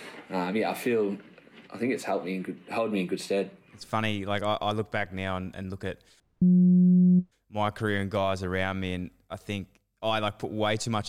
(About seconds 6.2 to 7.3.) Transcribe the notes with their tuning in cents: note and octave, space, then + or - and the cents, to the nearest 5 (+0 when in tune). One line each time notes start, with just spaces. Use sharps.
F#3 -45